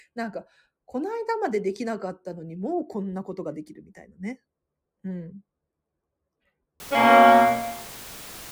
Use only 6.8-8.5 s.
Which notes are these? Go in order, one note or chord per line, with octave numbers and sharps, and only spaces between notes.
B2 A#3 C#4